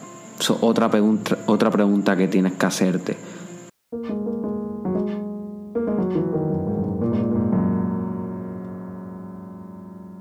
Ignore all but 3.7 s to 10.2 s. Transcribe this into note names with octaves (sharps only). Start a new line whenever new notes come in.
A#3
G#3
A#3
G#3
F#3
G#3
A#3
G#3
F#3
E3
D#3
F#2
G#2
F#2
G#2
A#2
G#2
A#2
A#2
G#2
F#2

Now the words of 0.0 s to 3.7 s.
otra, pregunta, otra pregunta que tienes que hacerte.